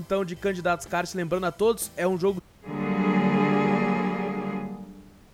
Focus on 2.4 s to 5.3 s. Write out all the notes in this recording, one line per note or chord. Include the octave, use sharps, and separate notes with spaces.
D3 F#3 G3 A#3 G#4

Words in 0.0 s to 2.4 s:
então de Candidatos Kart. Lembrando a todos, é um jogo